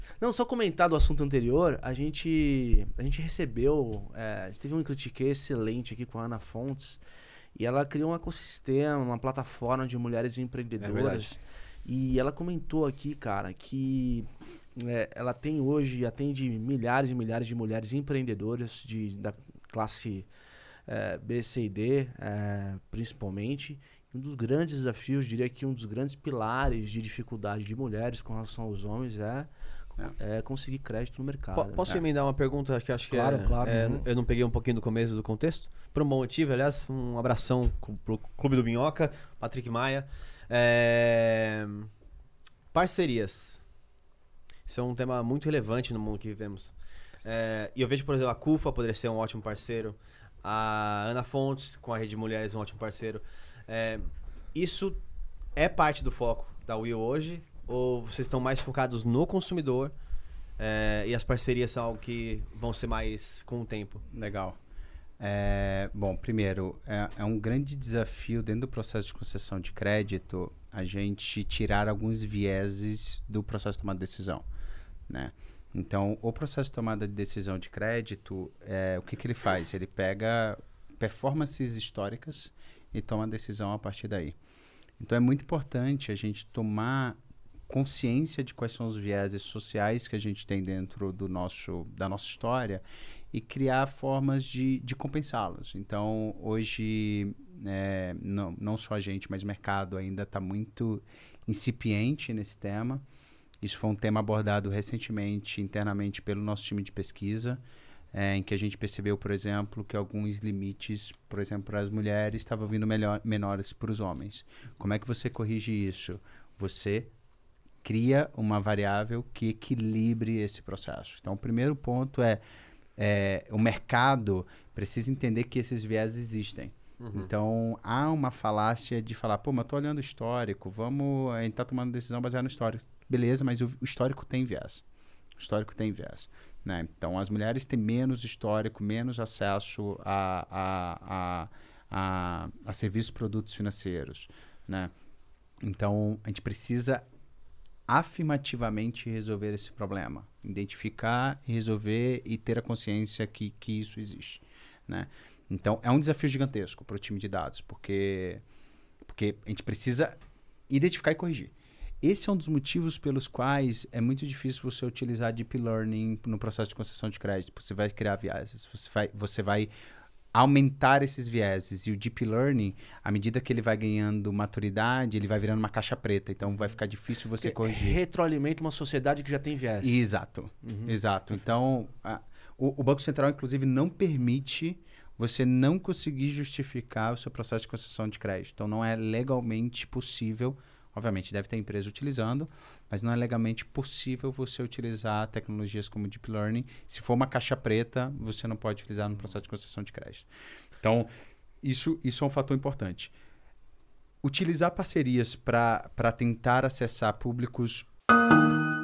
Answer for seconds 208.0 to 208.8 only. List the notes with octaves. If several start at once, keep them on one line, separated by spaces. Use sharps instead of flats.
A#3 D#6 F#6
D#3 D#6 F#6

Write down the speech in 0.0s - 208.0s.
Não, só comentar do assunto anterior, a gente. A gente recebeu. é, a gente teve um critique excelente aqui com a Ana Fontes. E ela criou um ecossistema, uma plataforma de mulheres empreendedoras. verdade. E ela comentou aqui, cara, que é, ela tem hoje, atende milhares e milhares de mulheres empreendedoras de, da classe é, B, C e D, é, principalmente. Um dos grandes desafios, diria que um dos grandes pilares de dificuldade de mulheres com relação aos homens é, é conseguir crédito no mercado. Po- Posso emendar uma pergunta que acho que Claro, é, claro, é, eu não peguei um pouquinho do começo do contexto. Por um bom motivo, aliás, um abração pro Clube do Minhoca, Patrick Maia. É, Parcerias. Isso é um tema muito relevante no mundo que vivemos. É, e eu vejo, por exemplo, a CUFA poderia ser um ótimo parceiro. A Ana Fontes, com a Rede Mulheres, um ótimo parceiro. É, isso é parte do foco da Will hoje? Ou vocês estão mais focados no consumidor é, e as parcerias são algo que vão ser mais com o tempo? Legal. É, bom, primeiro, é, é um grande desafio dentro do processo de concessão de crédito a gente tirar alguns vieses do processo de tomada de decisão, né? Então, o processo de tomada de decisão de crédito, é, o que, que ele faz? Ele pega performances históricas e toma a decisão a partir daí. Então, é muito importante a gente tomar consciência de quais são os vieses sociais que a gente tem dentro do nosso, da nossa história e criar formas de, de compensá-los. Então, hoje, é, não, não só a gente, mas o mercado ainda está muito incipiente nesse tema. Isso foi um tema abordado recentemente internamente pelo nosso time de pesquisa, é, em que a gente percebeu, por exemplo, que alguns limites, por exemplo, para as mulheres estavam vindo melhor, menores para os homens. Como é que você corrige isso? Você cria uma variável que equilibre esse processo. Então, o primeiro ponto é, é o mercado precisa entender que esses viés existem. Então, há uma falácia de falar, pô, mas eu tô olhando o histórico, vamos, a gente tá tomando decisão baseada no histórico. Beleza, mas o, o histórico tem viés. O histórico tem viés. Né? Então, as mulheres têm menos histórico, menos acesso a, a, a, a, a serviços e produtos financeiros. Né? Então, a gente precisa afirmativamente resolver esse problema. Identificar, resolver e ter a consciência que, que isso existe. Né? Então, é um desafio gigantesco para o time de dados, porque, porque a gente precisa identificar e corrigir. Esse é um dos motivos pelos quais é muito difícil você utilizar Deep Learning no processo de concessão de crédito. Você vai criar vieses, você vai, você vai aumentar esses vieses. E o Deep Learning, à medida que ele vai ganhando maturidade, ele vai virando uma caixa preta. Então, vai ficar difícil você corrigir. Retroalimenta uma sociedade que já tem viés. Exato, exato. Então, a- o, o Banco Central, inclusive, não permite você não conseguir justificar o seu processo de concessão de crédito. Então, não é legalmente possível Obviamente, deve ter empresa utilizando, mas não é legalmente possível você utilizar tecnologias como Deep Learning. Se for uma caixa preta, você não pode utilizar no processo de concessão de crédito. Então, isso, isso é um fator importante. Utilizar parcerias para tentar acessar públicos